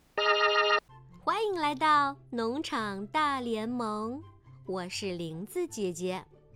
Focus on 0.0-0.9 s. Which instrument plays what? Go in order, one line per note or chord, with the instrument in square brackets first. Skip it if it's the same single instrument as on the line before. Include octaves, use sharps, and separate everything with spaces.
[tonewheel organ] G#4 D#5 A#5 F6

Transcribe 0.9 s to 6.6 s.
欢迎来到农场大联盟。我是林子姐姐，